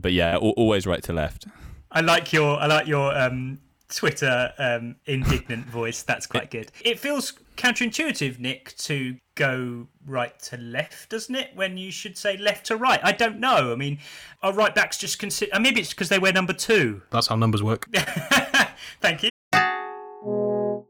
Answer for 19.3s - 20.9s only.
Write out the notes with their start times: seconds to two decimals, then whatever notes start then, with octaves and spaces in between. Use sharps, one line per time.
19.53 F#4 G#4 A5
20.25 B2 G#3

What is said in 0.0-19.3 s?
But yeah, always right to left. I like your I like your um, Twitter um, indignant voice. That's quite good. It feels counterintuitive, Nick, to go right to left, doesn't it? When you should say left to right. I don't know. I mean, are right backs just consider? Maybe it's because they wear number two. That's how numbers work. Thank you.